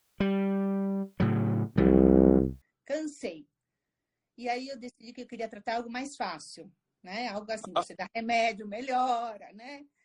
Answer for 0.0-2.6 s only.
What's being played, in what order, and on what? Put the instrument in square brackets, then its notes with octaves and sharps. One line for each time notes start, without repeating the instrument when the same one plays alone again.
[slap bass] G3
A2 C#3 F#3
[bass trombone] C2 [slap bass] C3 F3 F#3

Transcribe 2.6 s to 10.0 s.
cansei. E aí eu decidi que eu queria tratar algo mais fácil, né? Algo assim, você dá remédio, melhora, né?